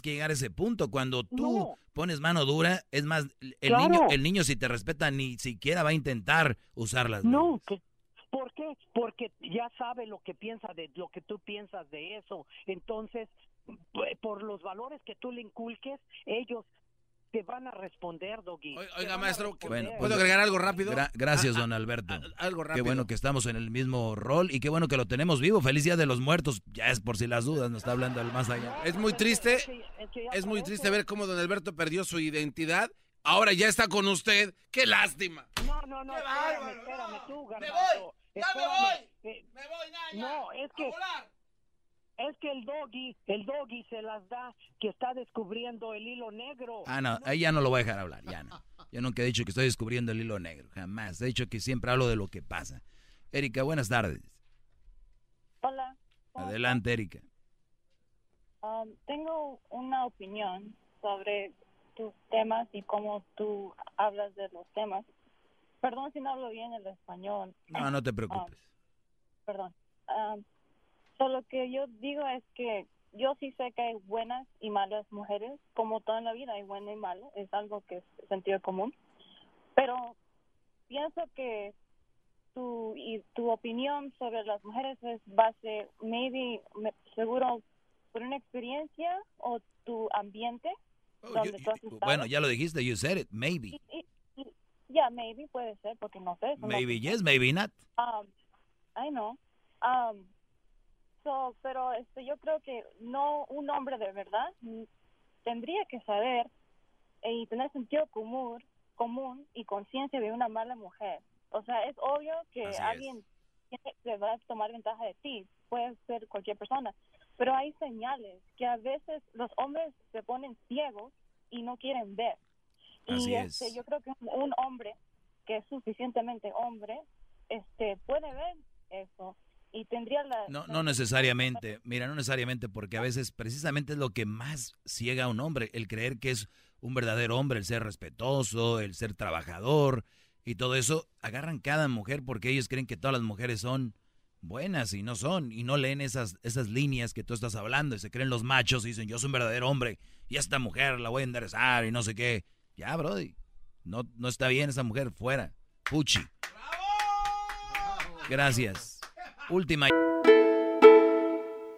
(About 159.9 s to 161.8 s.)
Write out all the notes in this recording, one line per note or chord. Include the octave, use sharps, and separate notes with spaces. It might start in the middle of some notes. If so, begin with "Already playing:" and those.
Already playing: E4 B4
E4 A4
E4 A4 A5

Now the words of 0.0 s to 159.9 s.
que llegar a ese punto. Cuando tú pones mano dura, es más, el niño, el niño si te respeta ni siquiera va a intentar usarlas. No, que ¿Por qué? Porque ya sabe lo que piensa de lo que tú piensas de eso. Entonces, por los valores que tú le inculques, ellos te van a responder, Doggy. Oiga, maestro, ¿puedo agregar algo rápido? gracias, ah, don ah, Alberto. Ah, algo rápido. Qué bueno que estamos en el mismo rol y qué bueno que lo tenemos vivo. Feliz Día de los Muertos. Ya es por si las dudas, nos está hablando el más allá. Es muy triste, es muy triste ver cómo don Alberto perdió su identidad ahora ya está con usted. ¡Qué lástima! No, no, no, espérame, espérame tú, ¡Me ¡Ya me voy! Eh, ¡Me voy, nada! No, es que... Es que el doggy, el doggy se las da que está descubriendo el hilo negro. Ah, no, ahí ya no lo voy a dejar hablar, ya no. Yo nunca he dicho que estoy descubriendo el hilo negro, jamás. He dicho que siempre hablo de lo que pasa. Erika, buenas tardes. Hola. Adelante, Erika. Um, tengo una opinión sobre tus temas y cómo tú hablas de los temas. Perdón si no hablo bien el español. No, no te preocupes. Ah, perdón. Um, solo que yo digo es que yo sí sé que hay buenas y malas mujeres, como toda la vida hay bueno y malo, es algo que es sentido común. Pero pienso que tu y tu opinión sobre las mujeres es base, maybe, seguro, por una experiencia o tu ambiente. Oh, donde bueno, ya lo dijiste, you said it, maybe. Yeah, maybe puede ser, porque no sé. Maybe yes, maybe not. Um, I know. Um, so, pero este, yo creo que no un hombre de verdad tendría que saber y tener sentido común, común y conciencia de una mala mujer. O sea, es obvio que alguien se va a tomar ventaja de ti. Puede ser cualquier persona. Pero hay señales que a veces los hombres se ponen ciegos y no quieren ver y este, yo creo que un hombre que es suficientemente hombre este puede ver eso y tendría la... No, no necesariamente, mira, no necesariamente, porque a veces precisamente es lo que más ciega a un hombre, el creer que es un verdadero hombre, el ser respetuoso, el ser trabajador y todo eso, agarran cada mujer porque ellos creen que todas las mujeres son buenas y no son, y no leen esas, esas líneas que tú estás hablando, y se creen los machos y dicen, yo soy un verdadero hombre, y esta mujer la voy a enderezar y no sé qué. Ya, brody, no, no está bien esa mujer, fuera. Puchi. Gracias. Última